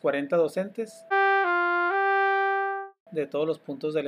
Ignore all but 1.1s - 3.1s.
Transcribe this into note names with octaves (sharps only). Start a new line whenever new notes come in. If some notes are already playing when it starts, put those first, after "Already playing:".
Already playing: G4
F4
G4